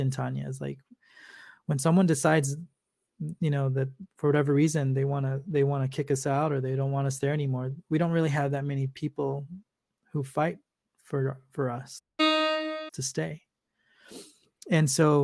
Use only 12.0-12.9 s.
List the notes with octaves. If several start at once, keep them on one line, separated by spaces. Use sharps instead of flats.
D#4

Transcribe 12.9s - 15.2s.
to stay. And so